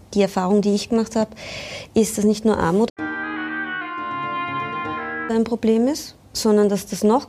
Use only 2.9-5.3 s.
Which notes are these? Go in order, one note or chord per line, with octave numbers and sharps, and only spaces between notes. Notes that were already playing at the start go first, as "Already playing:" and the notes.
D#2 D#3 G4
G#4
F#4
G4
F#4
F4
D2 D3
C#3
D2 D3
C#3
C#3
D2 D3
D#2 D#3
D#2 D#3
E4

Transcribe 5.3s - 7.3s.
ein Problem ist, sondern dass das noch